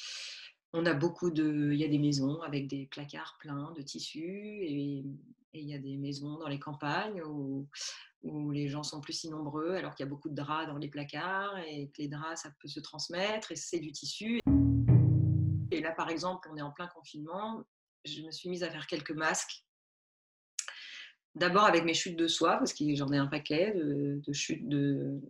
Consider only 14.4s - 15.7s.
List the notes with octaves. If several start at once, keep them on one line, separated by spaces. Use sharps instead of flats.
D#1 C#4
G2 B2 D#3